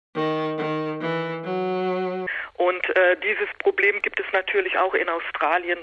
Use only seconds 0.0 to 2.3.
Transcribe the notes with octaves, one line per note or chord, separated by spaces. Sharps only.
D#3
D#3
E3
F#3